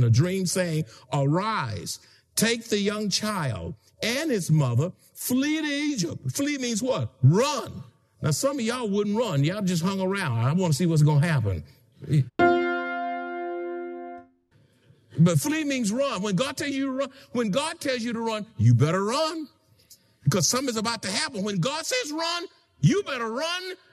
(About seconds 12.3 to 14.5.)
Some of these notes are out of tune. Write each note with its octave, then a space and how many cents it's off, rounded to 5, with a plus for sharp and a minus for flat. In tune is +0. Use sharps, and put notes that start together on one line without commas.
C4 -10 F4 +0